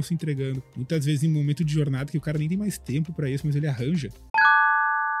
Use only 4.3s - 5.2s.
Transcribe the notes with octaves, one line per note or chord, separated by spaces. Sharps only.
A5 D6 F#6 G#6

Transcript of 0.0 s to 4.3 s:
se entregando, muitas vezes em momento de jornada que o cara nem tem mais tempo pra isso, mas ele arranja.